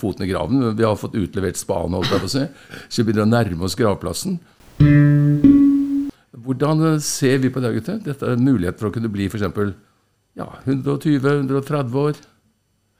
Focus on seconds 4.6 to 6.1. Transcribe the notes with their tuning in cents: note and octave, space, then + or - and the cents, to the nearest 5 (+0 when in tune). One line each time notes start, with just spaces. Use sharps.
D3 -15
C#4 +20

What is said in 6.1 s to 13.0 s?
Hvordan eh, ser vi på det, gutter? Dette er en mulighet for å kunne bli f.eks. Ja, 120-130 år.